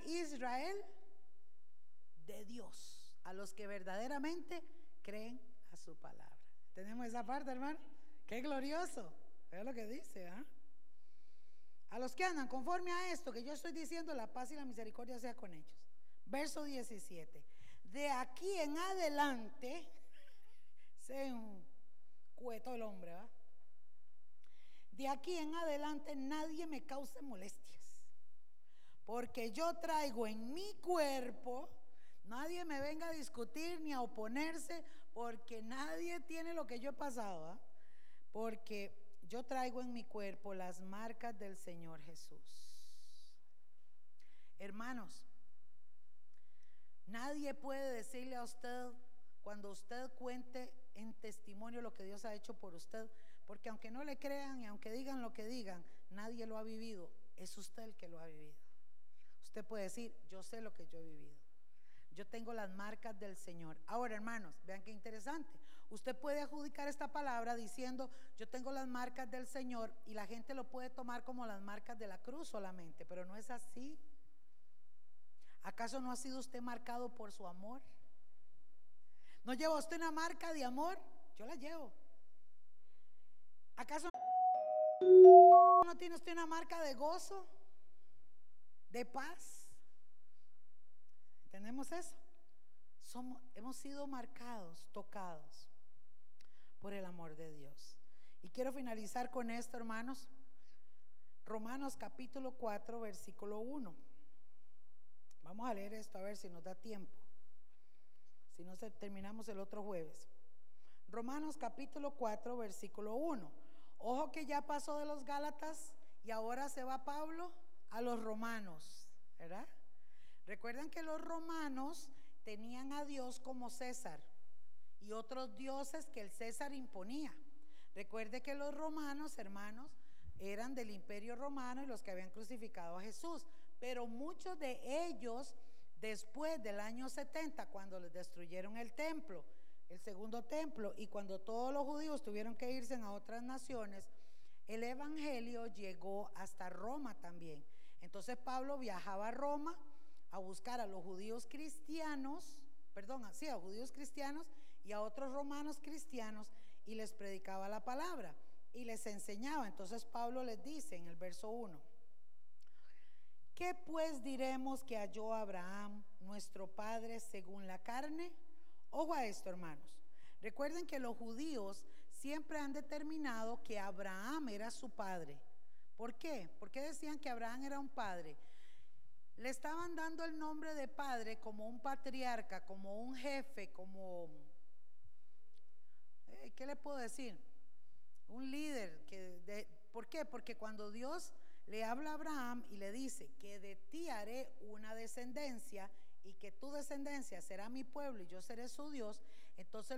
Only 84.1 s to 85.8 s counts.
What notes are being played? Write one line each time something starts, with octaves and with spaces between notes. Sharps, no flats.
F#5
D#5
F#4
F5
C#6